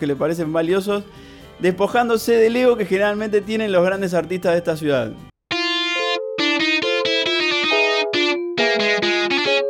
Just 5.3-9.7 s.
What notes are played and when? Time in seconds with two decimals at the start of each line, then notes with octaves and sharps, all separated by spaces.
5.52 E4 F4
5.96 A4 C5
6.39 D4 E4
6.61 D#4
6.83 F4 A4 C5
7.06 E4
7.26 E4 F4
7.40 D#4
7.52 D4
7.64 D#4
7.71 G#4 B4 E5 G#5
8.14 D4 F4
8.58 A#3 G#4 B4 E5 G#5
8.80 G#3
9.02 G#3 F4
9.31 C#4
9.38 D4
9.46 C#4 G#4 C#5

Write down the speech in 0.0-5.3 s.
que le parecen valiosos despojándose del ego que generalmente tienen los grandes artistas de esta ciudad.